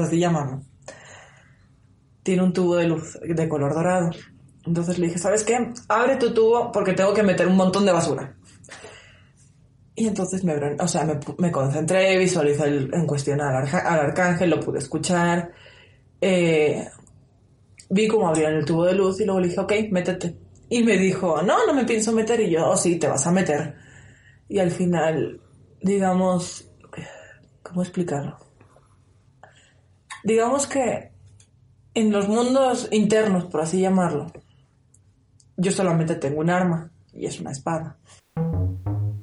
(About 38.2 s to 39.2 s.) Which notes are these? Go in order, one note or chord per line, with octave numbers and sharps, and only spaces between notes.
E3
F#2
G#2